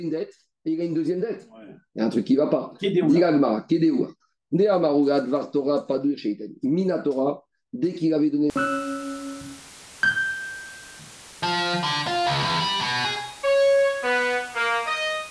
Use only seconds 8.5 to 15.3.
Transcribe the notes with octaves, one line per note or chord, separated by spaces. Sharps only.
C#4 E6 F#6
G6
F3
D3
F4
C#2
E2
G3
B2
G#4
C#5
B3
A#3
D#5